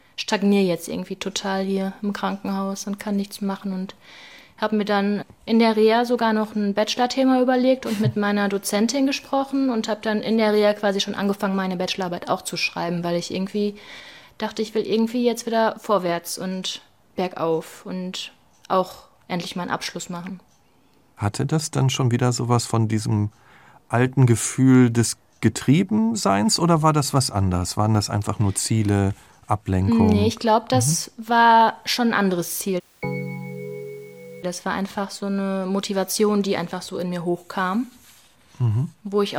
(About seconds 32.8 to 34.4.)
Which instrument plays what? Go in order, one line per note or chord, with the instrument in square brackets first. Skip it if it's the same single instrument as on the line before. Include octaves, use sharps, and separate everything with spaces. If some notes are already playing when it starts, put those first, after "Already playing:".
[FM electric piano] C#3 F#3 G#4 B4 C#7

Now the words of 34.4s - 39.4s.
Das war einfach so eine Motivation, die einfach so in mir hochkam, mhm. wo ich